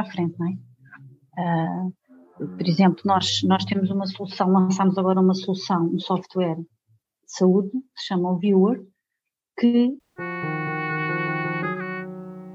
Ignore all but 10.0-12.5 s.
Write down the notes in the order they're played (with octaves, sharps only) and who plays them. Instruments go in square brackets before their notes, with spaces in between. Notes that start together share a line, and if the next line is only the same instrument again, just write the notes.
[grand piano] F3 [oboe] F#4
[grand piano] D#3
D#3
D#3
F3
D#3
F3
[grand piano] F#3 [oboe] G#4
[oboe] G#4
F#4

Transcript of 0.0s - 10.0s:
à frente, não é? Uh, por exemplo, nós, nós temos uma solução, lançamos agora uma solução, um software de saúde, que se chama o Viewer, que